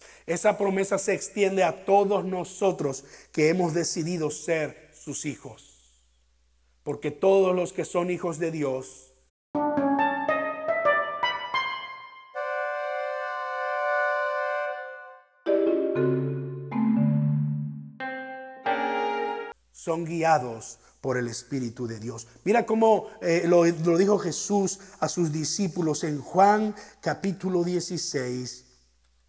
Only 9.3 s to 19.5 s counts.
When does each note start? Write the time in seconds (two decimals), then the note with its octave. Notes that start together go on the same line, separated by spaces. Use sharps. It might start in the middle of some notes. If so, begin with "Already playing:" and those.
9.55 D4
9.77 C#4
9.99 A5
10.29 D#5
10.68 E5
10.85 D5
11.23 B5
11.54 C6
12.35 C5 D5 F#5
15.46 E4 G4 G#4 D5 D#5
15.67 C#4 F4 D#5
15.95 C#3 C4 F#4 A4
16.72 G#3 A3 B3 C4
16.97 D3
18.00 C4
18.66 A#3 C#4 D4 G#4 A#4 G5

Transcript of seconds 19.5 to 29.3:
son guiados por el Espíritu de Dios. Mira cómo eh, lo, lo dijo Jesús a sus discípulos en Juan capítulo 16